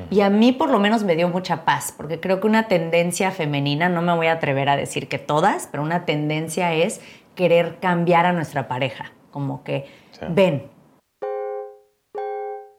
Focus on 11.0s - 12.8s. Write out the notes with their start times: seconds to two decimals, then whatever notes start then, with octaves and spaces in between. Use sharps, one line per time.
11.22 G#4 C5 G5
12.15 G#4 C5 G5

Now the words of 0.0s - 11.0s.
Y a mí por lo menos me dio mucha paz, porque creo que una tendencia femenina, no me voy a atrever a decir que todas, pero una tendencia es querer cambiar a nuestra pareja. Como que, ven,